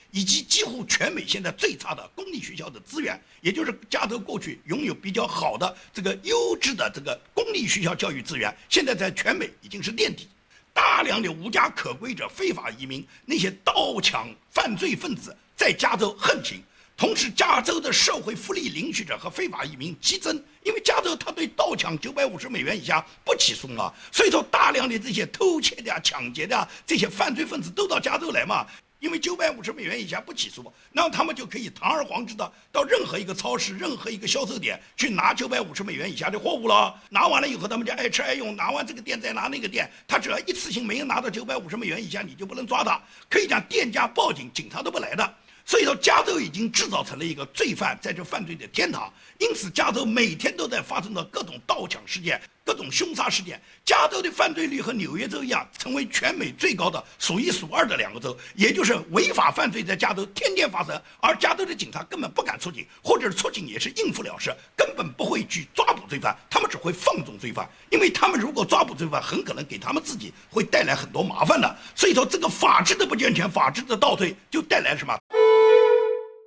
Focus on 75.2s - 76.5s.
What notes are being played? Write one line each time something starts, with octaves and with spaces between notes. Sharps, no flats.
A4 B4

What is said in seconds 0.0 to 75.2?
以及几乎全美现在最差的公立学校的资源，也就是加州过去拥有比较好的这个优质的这个公立学校教育资源，现在在全美已经是垫底。大量的无家可归者、非法移民、那些盗抢犯罪分子在加州横行，同时加州的社会福利领取者和非法移民激增，因为加州他对盗抢九百五十美元以下不起诉嘛，所以说大量的这些偷窃的、抢劫的这些犯罪分子都到加州来嘛。因为九百五十美元以下不起诉，那他们就可以堂而皇之的到任何一个超市、任何一个销售点去拿九百五十美元以下的货物了。拿完了以后，他们就爱吃爱用。拿完这个店再拿那个店，他只要一次性没有拿到九百五十美元以下，你就不能抓他。可以讲店家报警，警察都不来的。所以说，加州已经制造成了一个罪犯在这犯罪的天堂。因此，加州每天都在发生着各种盗抢事件、各种凶杀事件。加州的犯罪率和纽约州一样，成为全美最高的、数一数二的两个州。也就是违法犯罪在加州天天发生，而加州的警察根本不敢出警，或者是出警也是应付了事，根本不会去抓捕罪犯。他们只会放纵罪犯，因为他们如果抓捕罪犯，很可能给他们自己会带来很多麻烦的。所以说，这个法治的不健全，法治的倒退，就带来什么？